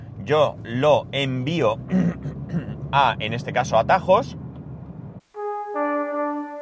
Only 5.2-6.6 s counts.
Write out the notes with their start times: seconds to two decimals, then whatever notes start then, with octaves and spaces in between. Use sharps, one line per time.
5.36 G#4
5.75 D4
6.12 D4